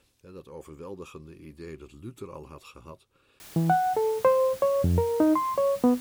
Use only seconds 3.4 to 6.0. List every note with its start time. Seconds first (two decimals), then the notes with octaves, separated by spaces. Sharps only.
3.56 E3
3.70 F#5
3.97 A4
4.25 C5
4.62 C#5
4.84 F2
4.98 A#4
5.20 D#4
5.35 C6
5.58 C#5
5.84 B3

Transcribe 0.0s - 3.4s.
Dat overweldigende idee dat Luther al had gehad,